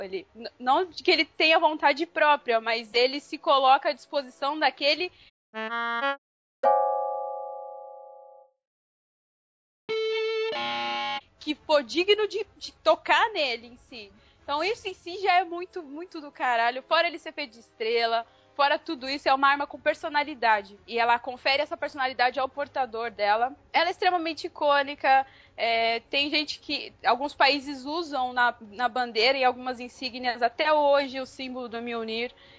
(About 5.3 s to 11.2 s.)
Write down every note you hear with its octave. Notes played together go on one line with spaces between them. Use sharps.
A3
A#3
C#4
C5 C#5 E5 F#5 G#5 D6
A4
D5 G#5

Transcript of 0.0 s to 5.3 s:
Ele, não que ele tenha vontade própria, mas ele se coloca à disposição daquele